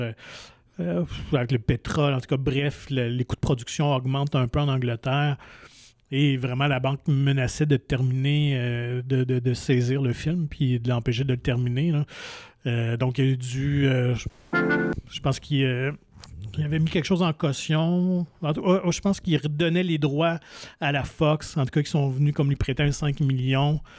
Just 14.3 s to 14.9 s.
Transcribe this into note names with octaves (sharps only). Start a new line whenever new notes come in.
D3 F3 A3 C4 E4 F4
D4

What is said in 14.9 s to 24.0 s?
je, pense qu'il il avait mis quelque chose en caution. Oh, oh, je pense qu'il redonnait les droits à la Fox, en tout cas, qui sont venus comme lui prêter un 5 millions